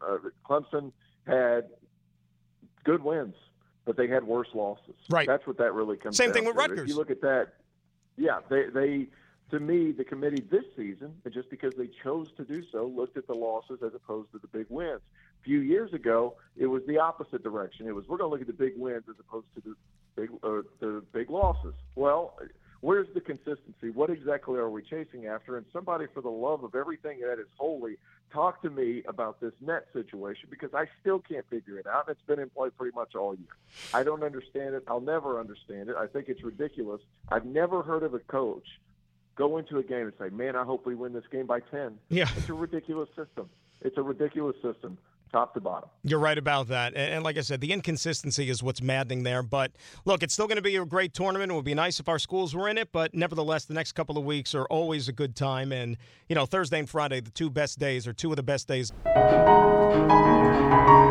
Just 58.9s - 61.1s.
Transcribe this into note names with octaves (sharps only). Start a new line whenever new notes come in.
E5
C#2 D#5 F#5
E3 D#5 F#5
G#3 F#5 A#5
G#3
G#3
D#3
G#3 G#5 B5
D#2
C#2
C#3
C#2 G#5 B5
C#3 A#5 C#6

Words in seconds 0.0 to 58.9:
Uh, Clemson had good wins, but they had worse losses. Right. That's what that really comes. To. Same thing with to. Rutgers. If you look at that, yeah, they they. To me, the committee this season, and just because they chose to do so, looked at the losses as opposed to the big wins a few years ago, it was the opposite direction. It was we're going to look at the big wins as opposed to the big uh, the big losses. Well, where's the consistency? What exactly are we chasing after? And somebody, for the love of everything that is holy, talk to me about this net situation because I still can't figure it out. It's been in play pretty much all year. I don't understand it. I'll never understand it. I think it's ridiculous. I've never heard of a coach go into a game and say, "Man, I hope we win this game by 10." Yeah. It's a ridiculous system. It's a ridiculous system, top to bottom. You're right about that. And, like I said, the inconsistency is what's maddening there. But look, it's still going to be a great tournament. It would be nice if our schools were in it. But nevertheless, the next couple of weeks are always a good time. And, you know, Thursday and Friday, the two best days, are two of the best days